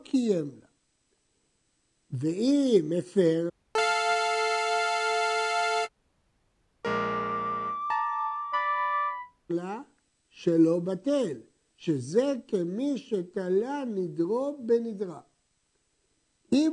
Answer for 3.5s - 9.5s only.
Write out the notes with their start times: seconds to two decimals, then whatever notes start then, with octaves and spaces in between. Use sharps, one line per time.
3.75 A4 F5
6.85 A#1 G#3 A#4 D6
7.90 A5 A#5
8.53 D5 B5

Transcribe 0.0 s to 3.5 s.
קיים לה. ואם הפר